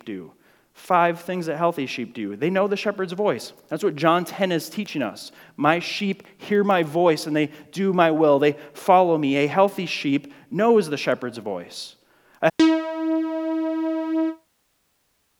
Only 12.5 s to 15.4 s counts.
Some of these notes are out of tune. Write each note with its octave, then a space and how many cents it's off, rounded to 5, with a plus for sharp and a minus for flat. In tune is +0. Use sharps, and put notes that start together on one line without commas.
E4 -45